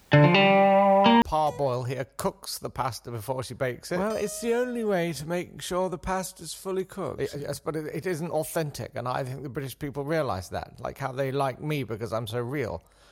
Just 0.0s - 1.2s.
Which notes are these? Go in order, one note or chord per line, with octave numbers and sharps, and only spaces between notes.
D3
F3
G3
A#3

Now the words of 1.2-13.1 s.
Parboil here cooks the pasta before she bakes it. Well, it's the only way to make sure the pasta's fully cooked. Yes, but it, it isn't authentic, and I think the British people realise that. Like how they like me because I'm so real.